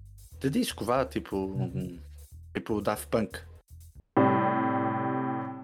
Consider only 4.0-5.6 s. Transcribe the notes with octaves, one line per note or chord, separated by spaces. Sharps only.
A2 C3 G3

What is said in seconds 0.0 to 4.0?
de disco, vá, tipo. Um, tipo Daft Punk.